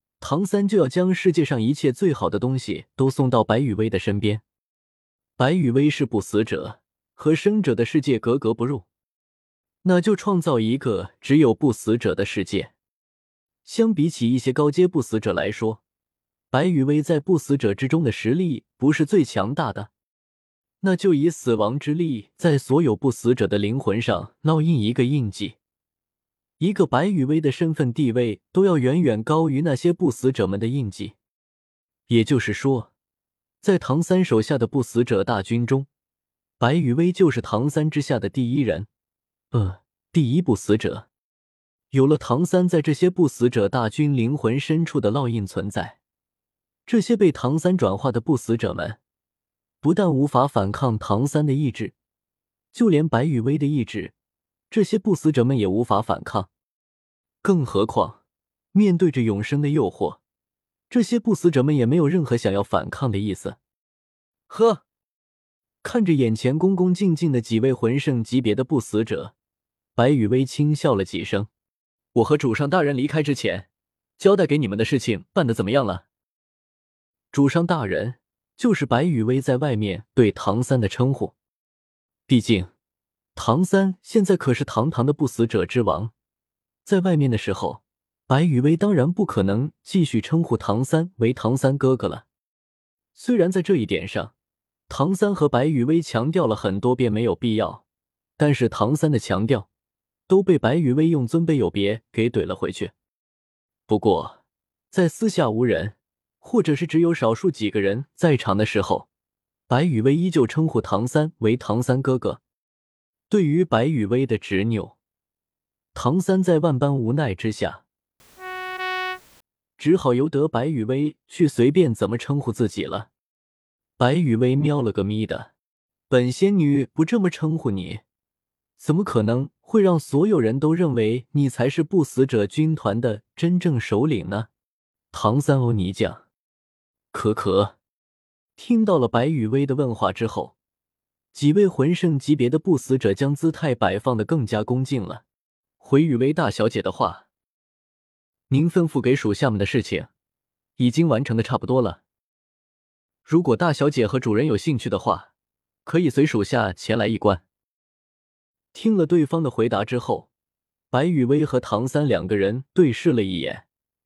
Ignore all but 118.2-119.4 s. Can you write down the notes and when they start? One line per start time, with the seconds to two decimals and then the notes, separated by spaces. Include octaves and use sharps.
118.40 F#4
118.78 F#4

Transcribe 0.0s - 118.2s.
唐三就要将世界上一切最好的东西都送到白羽薇的身边。白羽薇是不死者，和生者的世界格格不入，那就创造一个只有不死者的世界。相比起一些高阶不死者来说，白羽薇在不死者之中的实力不是最强大的，那就以死亡之力在所有不死者的灵魂上烙印一个印记。一个白羽薇的身份地位都要远远高于那些不死者们的印记。也就是说，在唐三手下的不死者大军中，白羽薇就是唐三之下的第一人，呃，第一不死者。有了唐三在这些不死者大军灵魂深处的烙印存在。这些被唐三转化的不死者们，不但无法反抗唐三的意志，就连白羽薇的意志，这些不死者们也无法反抗。更何况，面对着永生的诱惑，这些不死者们也没有任何想要反抗的意思。呵，看着眼前恭恭敬敬的几位魂圣级别的不死者，白羽薇轻笑了几声：“我和主上大人离开之前，交代给你们的事情办得怎么样了？”主上大人就是白羽薇在外面对唐三的称呼，毕竟唐三现在可是堂堂的不死者之王，在外面的时候，白羽薇当然不可能继续称呼唐三为唐三哥哥了。虽然在这一点上，唐三和白羽薇强调了很多遍没有必要，但是唐三的强调都被白羽薇用尊卑有别给怼了回去。不过在私下无人。或者是只有少数几个人在场的时候，白羽薇依旧称呼唐三为唐三哥哥。对于白羽薇的执拗，唐三在万般无奈之下，